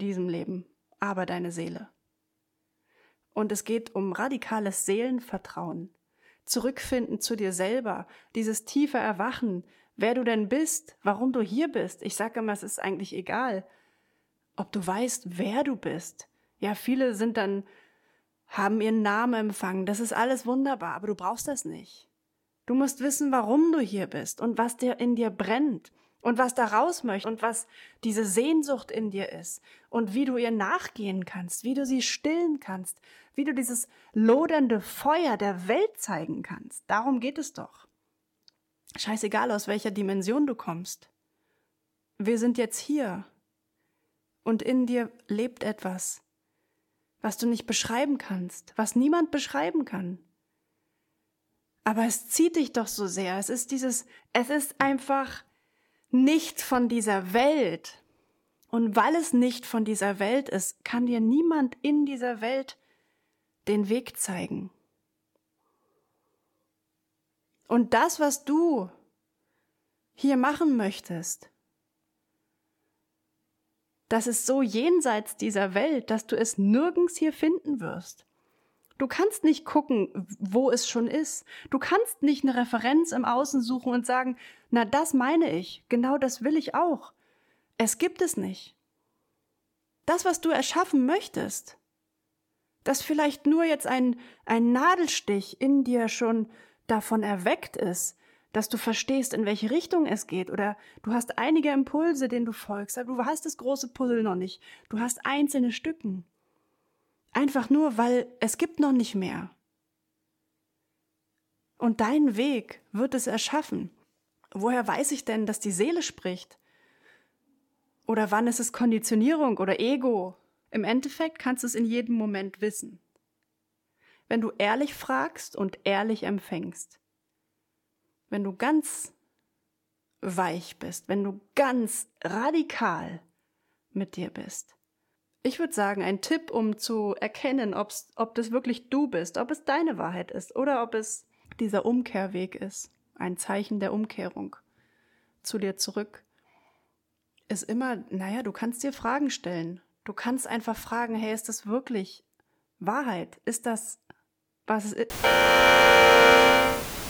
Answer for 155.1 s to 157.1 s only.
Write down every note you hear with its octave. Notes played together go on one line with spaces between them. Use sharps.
F2 A#3 C4 A#4 B4 D5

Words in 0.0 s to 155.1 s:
diesem Leben, aber deine Seele. Und es geht um radikales Seelenvertrauen. Zurückfinden zu dir selber, dieses tiefe Erwachen, wer du denn bist, warum du hier bist. Ich sage immer, es ist eigentlich egal, ob du weißt, wer du bist. Ja, viele sind dann, haben ihren Namen empfangen. Das ist alles wunderbar, aber du brauchst das nicht. Du musst wissen, warum du hier bist und was dir in dir brennt und was da raus möchte und was diese Sehnsucht in dir ist und wie du ihr nachgehen kannst, wie du sie stillen kannst, wie du dieses lodernde Feuer der Welt zeigen kannst. Darum geht es doch. Scheißegal, aus welcher Dimension du kommst. Wir sind jetzt hier und in dir lebt etwas, was du nicht beschreiben kannst, was niemand beschreiben kann. Aber es zieht dich doch so sehr. Es ist dieses, es ist einfach nicht von dieser Welt. Und weil es nicht von dieser Welt ist, kann dir niemand in dieser Welt den Weg zeigen. Und das, was du hier machen möchtest, das ist so jenseits dieser Welt, dass du es nirgends hier finden wirst. Du kannst nicht gucken, wo es schon ist. Du kannst nicht eine Referenz im Außen suchen und sagen, na, das meine ich, genau das will ich auch. Es gibt es nicht. Das, was du erschaffen möchtest, dass vielleicht nur jetzt ein, ein Nadelstich in dir schon davon erweckt ist, dass du verstehst, in welche Richtung es geht, oder du hast einige Impulse, denen du folgst, aber du hast das große Puzzle noch nicht. Du hast einzelne Stücken. Einfach nur, weil es gibt noch nicht mehr. Und dein Weg wird es erschaffen. Woher weiß ich denn, dass die Seele spricht? Oder wann ist es Konditionierung oder Ego? Im Endeffekt kannst du es in jedem Moment wissen. Wenn du ehrlich fragst und ehrlich empfängst. Wenn du ganz weich bist, wenn du ganz radikal mit dir bist. Ich würde sagen, ein Tipp, um zu erkennen, ob's, ob das wirklich du bist, ob es deine Wahrheit ist oder ob es dieser Umkehrweg ist, ein Zeichen der Umkehrung zu dir zurück, ist immer, naja, du kannst dir Fragen stellen. Du kannst einfach fragen, hey, ist das wirklich Wahrheit? Ist das, was es,